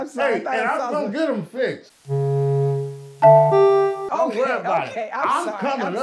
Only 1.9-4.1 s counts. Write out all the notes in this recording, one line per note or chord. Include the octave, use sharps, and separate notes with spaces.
C#3
D3 E5 A5
G4